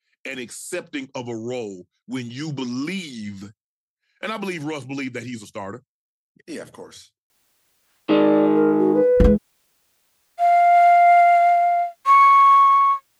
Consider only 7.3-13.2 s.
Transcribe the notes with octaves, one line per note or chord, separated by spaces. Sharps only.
D#3 G#3 D5
A#4
F#4
B4
E3 G#3
F5
C#6